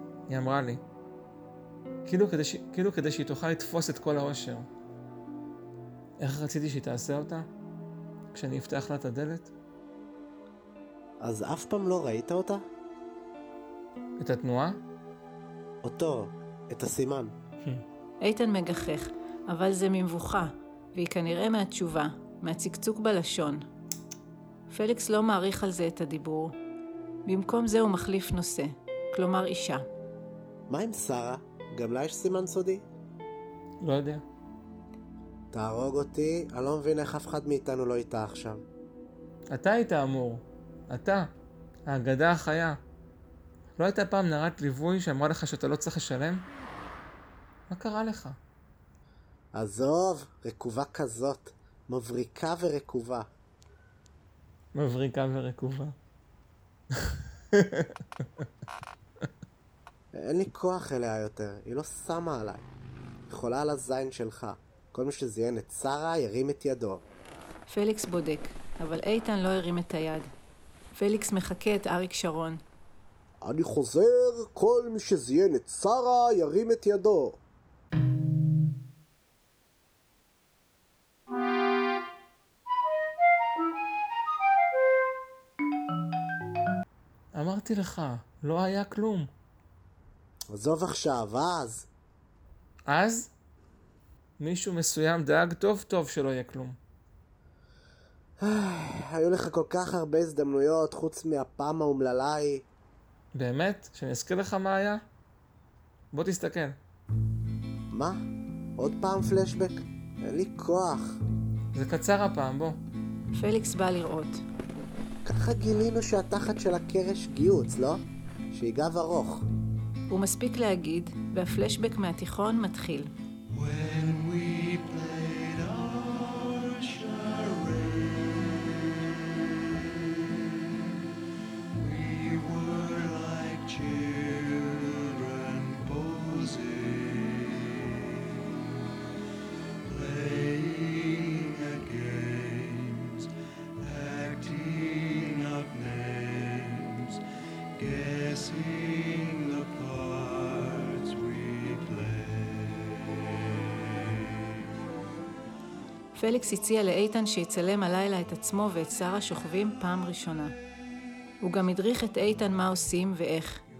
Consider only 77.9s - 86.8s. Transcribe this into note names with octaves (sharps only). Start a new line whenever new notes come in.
C3 D#3
B3 F4 G4
B5
D#5
F5
A#5
E4
G#5
A#5
D#6
G5
F5
C5
D4
F#5
E3
F#5
G6
G#2
F5
F#3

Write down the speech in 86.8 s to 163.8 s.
אמרתי לך, לא היה כלום. עזוב עכשיו, אז. אז? מישהו מסוים דאג טוב טוב שלא יהיה כלום. היו לך כל כך הרבה הזדמנויות חוץ מהפעם האומללה ההיא. באמת? שאני אזכיר לך מה היה? בוא תסתכל. מה? עוד פעם פלשבק? אין לי כוח. זה קצר הפעם, בוא. פליקס בא לראות. ככה גילינו שהתחת של הקרש גיוץ, לא? שהיא גב ארוך. הוא מספיק להגיד, והפלשבק מהתיכון מתחיל. When we פליקס הציע לאיתן שיצלם הלילה את עצמו ואת שרה שוכבים פעם ראשונה. הוא גם הדריך את איתן מה עושים ואיך,